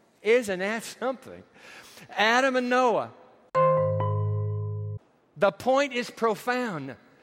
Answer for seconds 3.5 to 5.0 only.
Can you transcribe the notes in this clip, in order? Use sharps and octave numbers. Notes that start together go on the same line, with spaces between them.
D#3 C5 C6
G#2
G#2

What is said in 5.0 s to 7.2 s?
The point is profound.